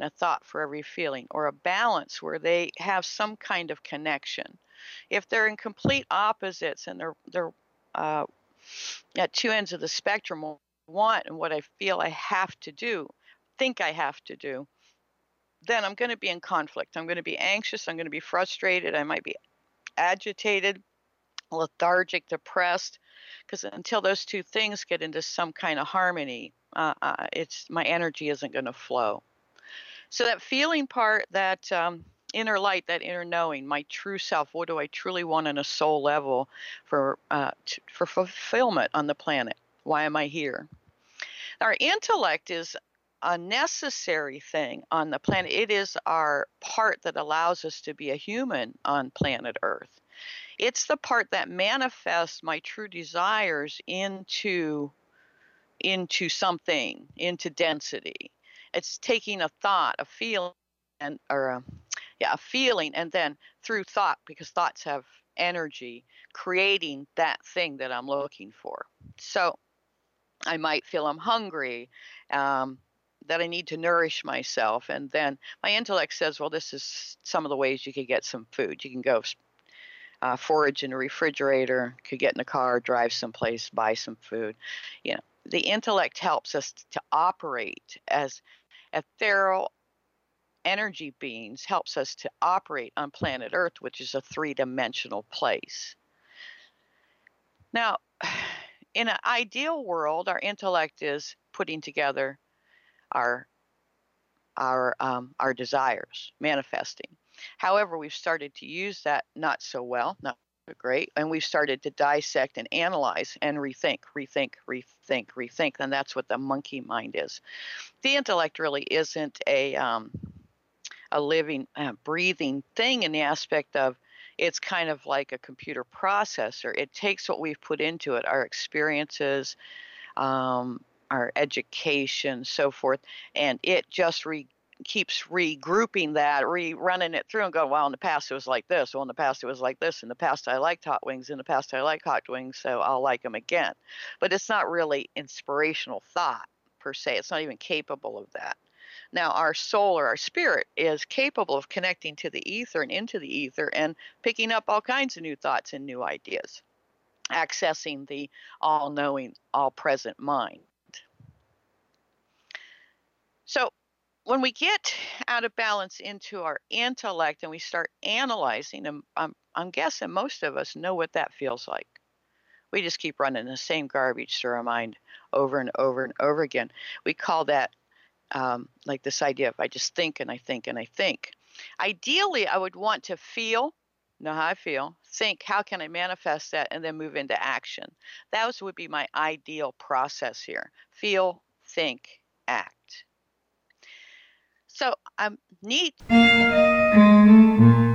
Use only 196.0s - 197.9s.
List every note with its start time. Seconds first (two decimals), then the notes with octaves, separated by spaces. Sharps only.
196.10 A#3 F5
196.53 D#5
196.92 G#3
197.28 A3
197.59 A#2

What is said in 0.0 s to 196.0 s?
a thought for every feeling, or a balance where they have some kind of connection. If they're in complete opposites and they're they're uh, at two ends of the spectrum what I want and what I feel I have to do, think I have to do, then I'm going to be in conflict. I'm going to be anxious. I'm going to be frustrated. I might be agitated, lethargic, depressed, because until those two things get into some kind of harmony, uh, uh, it's my energy isn't going to flow. So that feeling part, that um, inner light, that inner knowing, my true self. What do I truly want on a soul level for uh, t- for fulfillment on the planet? Why am I here? Our intellect is a necessary thing on the planet. It is our part that allows us to be a human on planet Earth. It's the part that manifests my true desires into into something, into density. It's taking a thought, a feeling, and or a, yeah, a feeling, and then through thought, because thoughts have energy, creating that thing that I'm looking for. So I might feel I'm hungry, um, that I need to nourish myself, and then my intellect says, well, this is some of the ways you could get some food. You can go uh, forage in a refrigerator, could get in a car, drive someplace, buy some food. You know, the intellect helps us to operate as ethereal energy beings helps us to operate on planet Earth, which is a three dimensional place. Now, in an ideal world, our intellect is putting together our our um, our desires, manifesting. However, we've started to use that not so well, not great, and we've started to dissect and analyze and rethink, rethink, rethink, rethink, and that's what the monkey mind is. The intellect really isn't a um, a living, uh, breathing thing in the aspect of it's kind of like a computer processor. It takes what we've put into it, our experiences, um, our education, so forth, and it just re- keeps regrouping that, rerunning it through, and going, well, in the past it was like this. Well, in the past it was like this. In the past I liked hot wings. In the past I like hot wings, so I'll like them again. But it's not really inspirational thought per se. It's not even capable of that. Now, our soul or our spirit is capable of connecting to the ether and into the ether and picking up all kinds of new thoughts and new ideas, accessing the all knowing, all present mind. So, when we get out of balance into our intellect and we start analyzing, and I'm, I'm guessing most of us know what that feels like. We just keep running the same garbage through our mind over and over and over again. We call that um, like this idea of I just think and I think and I think. Ideally, I would want to feel, know how I feel, think, how can I manifest that, and then move into action. That would be my ideal process here feel, think, act. So I'm neat.